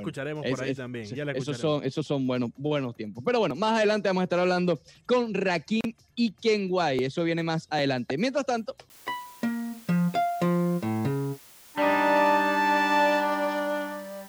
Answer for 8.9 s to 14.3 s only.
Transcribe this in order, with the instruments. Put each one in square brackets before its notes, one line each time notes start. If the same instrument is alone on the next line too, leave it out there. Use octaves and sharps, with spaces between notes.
[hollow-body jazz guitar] B5
A#3
F3
F5
F3
A2
C#3
[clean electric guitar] G3 D#4 [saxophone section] D4 [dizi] D5 [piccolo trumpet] A5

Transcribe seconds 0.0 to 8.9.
escucharemos por Es- ahí es- también. ya la esos escucharemos. son, esos son buenos, buenos tiempos. Pero bueno, más adelante vamos a estar hablando con Rakim y Kenway. Eso viene más adelante. Mientras tanto,